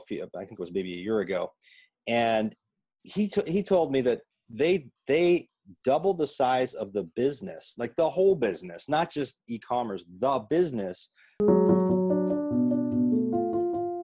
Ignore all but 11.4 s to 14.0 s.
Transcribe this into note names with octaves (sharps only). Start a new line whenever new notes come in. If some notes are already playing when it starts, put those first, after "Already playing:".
Already playing: G#3
F#3
F#3
F#3
D4
D4
B2
D4
B2
A3
F4
F4
F4